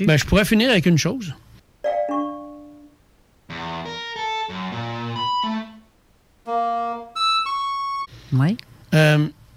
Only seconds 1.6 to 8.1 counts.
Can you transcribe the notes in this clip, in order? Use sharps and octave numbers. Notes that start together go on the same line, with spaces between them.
D5 F5 G5
D4 C#6
E2
A#4
A4
F#2
A#2
B5
A3
A#3
E6
C#6